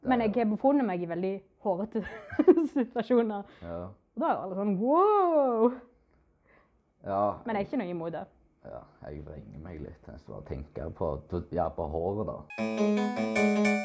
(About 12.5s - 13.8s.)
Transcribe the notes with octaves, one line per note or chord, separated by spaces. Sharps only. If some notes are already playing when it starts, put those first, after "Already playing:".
Already playing: G#5
A2
G#3
B3
A2
G#3 D5 F#5
G#3
D5 F#5